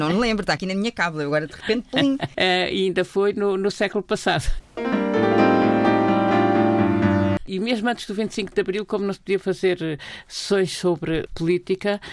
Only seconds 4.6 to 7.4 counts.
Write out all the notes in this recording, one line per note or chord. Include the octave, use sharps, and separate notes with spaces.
A#3
C4
G3 A#3 D4
A2 A4
G4
F4
G3 C4 D#4
A2
A2 D#4 G4
G3
G4
A2 D4 F4
A2
G2
G2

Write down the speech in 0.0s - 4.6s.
Não me lembro, está aqui na minha cábula, agora de repente, plim. uh, ainda foi no, no século passado.